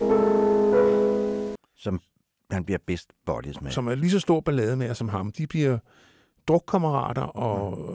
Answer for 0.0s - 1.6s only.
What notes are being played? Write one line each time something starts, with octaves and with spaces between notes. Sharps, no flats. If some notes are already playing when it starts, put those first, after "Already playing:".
Already playing: G#3 C4 E4 G#4 A#4
A4
B4